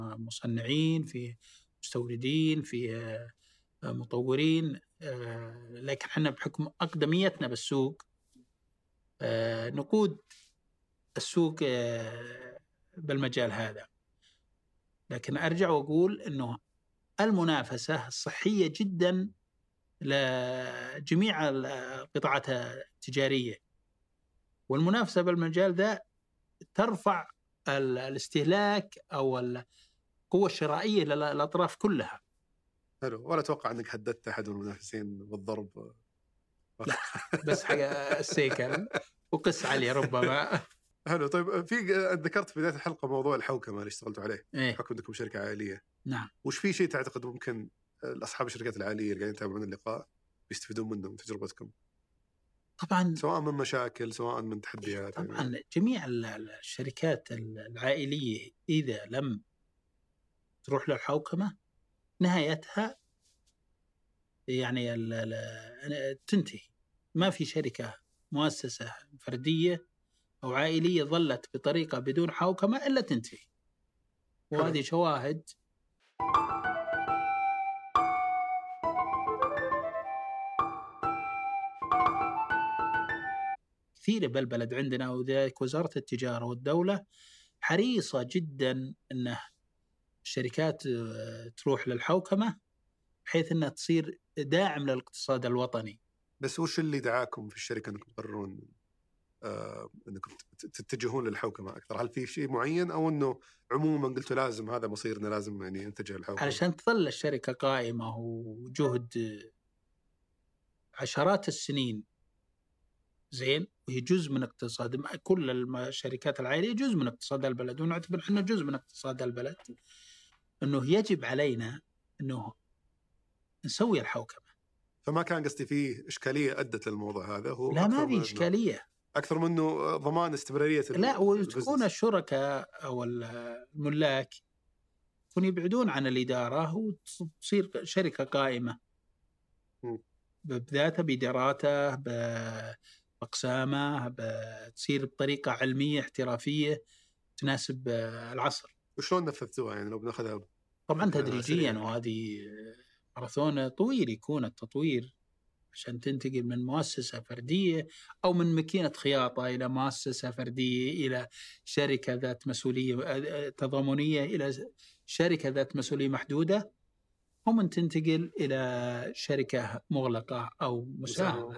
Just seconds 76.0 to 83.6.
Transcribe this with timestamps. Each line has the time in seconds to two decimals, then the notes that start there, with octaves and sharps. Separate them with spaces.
76.20 G5 B5
76.28 C6
76.34 A5 D6
76.49 G5 E6
76.64 F#5 F#6
76.75 E5
76.86 E5
76.93 F#6
76.96 G5
77.08 G5 E6
77.95 F#5 D6
78.83 E5 B5
78.94 F#5
78.98 C6
79.06 G5
79.13 C6
79.17 G5
79.27 A4 C6
79.39 C5
79.42 D6
79.50 D5
79.57 A6
79.61 C5
79.71 D5 C6
79.82 E5
79.93 E5
80.04 G5
80.59 D6
81.03 G5 E6
81.82 C6
81.91 F#5 D6
82.00 C6
82.06 D6
82.14 G5
82.21 E6
82.36 A5
82.50 A5 F#6
82.79 E6
82.94 F#6
83.09 A6
83.23 G5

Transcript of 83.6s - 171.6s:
كثيره بالبلد عندنا وذلك وزارة التجارة والدولة حريصة جدا إنه الشركات آه، تروح للحوكمة بحيث إنها تصير داعم للاقتصاد الوطني. بس وش اللي دعاكم في الشركة إنكم تقررون آه إنكم تتجهون للحوكمة أكثر؟ هل في شيء معين أو إنه عموما قلتوا لازم هذا مصيرنا لازم يعني نتجه للحوكمه؟ علشان تظل الشركة قائمة وجهد عشرات السنين زين وهي جزء من اقتصاد كل الشركات العائلية جزء من اقتصاد البلد ونعتبر إحنا جزء من اقتصاد البلد إنه يجب علينا إنه نسوي الحوكمة. فما كان قصدي فيه إشكالية أدت للموضوع هذا هو لا ما في إشكالية. أكثر منه ضمان استمرارية لا وتكون الشركاء أو الملاك يكون يبعدون عن الإدارة وتصير شركة قائمة. بذاته بإداراته باقسامه بتصير بطريقة علمية احترافية تناسب العصر. وشلون نفذتوها يعني لو بناخذها؟ طبعا تدريجيا وهذه ماراثون طويل يكون التطوير عشان تنتقل من مؤسسة فردية أو من ماكينة خياطة إلى مؤسسة فردية إلى شركة ذات مسؤولية تضامنية إلى شركة ذات مسؤولية محدودة. ومن تنتقل إلى شركة مغلقة أو مساهمة.